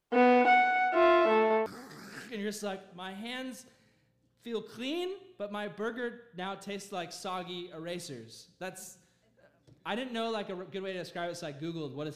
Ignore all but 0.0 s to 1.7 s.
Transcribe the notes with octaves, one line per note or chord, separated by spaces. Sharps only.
B3
F#5
F4 E5
A3